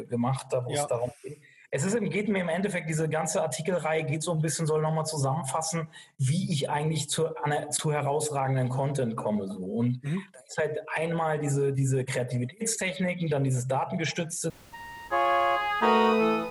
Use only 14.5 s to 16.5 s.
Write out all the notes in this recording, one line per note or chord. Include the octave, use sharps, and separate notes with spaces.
A#5
F4 G#4 C#5
A3 D#4 F#4 A#4 B4 B5 D#6
E3 A4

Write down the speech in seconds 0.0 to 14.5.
äh, gemacht, da wo ja. es darum geht. Es ist, geht mir im Endeffekt, diese ganze Artikelreihe geht so ein bisschen, soll nochmal zusammenfassen, wie ich eigentlich zu, zu herausragenden Content komme. So. Und mhm. das ist halt einmal diese, diese Kreativitätstechniken, dann dieses Datengestützte,